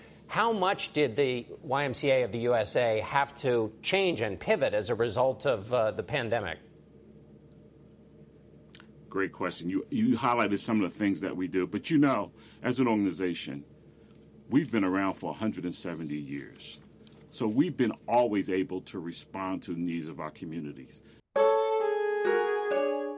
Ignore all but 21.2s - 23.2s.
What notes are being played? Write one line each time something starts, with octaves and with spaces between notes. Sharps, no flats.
A4 C#5
G#4
F#4 A#4
D4 C#5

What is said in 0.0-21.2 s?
How much did the YMCA of the USA have to change and pivot as a result of uh, the pandemic? Great question. You, you highlighted some of the things that we do, but you know, as an organization, we've been around for 170 years. So we've been always able to respond to the needs of our communities.